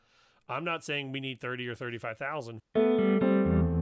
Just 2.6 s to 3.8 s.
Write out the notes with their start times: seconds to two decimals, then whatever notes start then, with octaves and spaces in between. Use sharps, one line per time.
2.75 A3 B3
2.98 G3
3.21 G3 C4
3.45 E2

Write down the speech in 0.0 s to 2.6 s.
I'm not saying we need 30 or 35,000